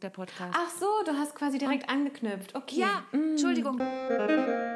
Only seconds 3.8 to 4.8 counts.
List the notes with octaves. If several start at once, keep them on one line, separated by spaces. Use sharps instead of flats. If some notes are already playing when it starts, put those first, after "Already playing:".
Already playing: C4
A#3
G#3
D#4
C4
A#3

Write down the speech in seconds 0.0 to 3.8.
der Podcast. Ach so, du hast quasi direkt Und, angeknüpft. Okay. Ja, mm, Entschuldigung,